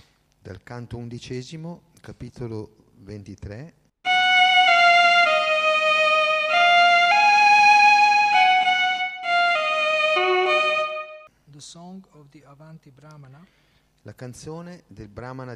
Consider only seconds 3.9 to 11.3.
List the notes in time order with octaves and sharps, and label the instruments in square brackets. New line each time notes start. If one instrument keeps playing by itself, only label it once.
[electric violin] F#5
F5
D#5
F5
G#5
F#5
F#5
F5
D#5
F#4
D#5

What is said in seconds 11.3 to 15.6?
the Song of the Avanti Brahmana. la canzone del Brahmana